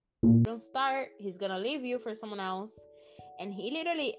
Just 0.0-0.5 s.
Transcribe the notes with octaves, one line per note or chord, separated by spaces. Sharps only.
A#2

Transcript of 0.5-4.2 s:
don't start, he's gonna leave you for someone else. And he literally,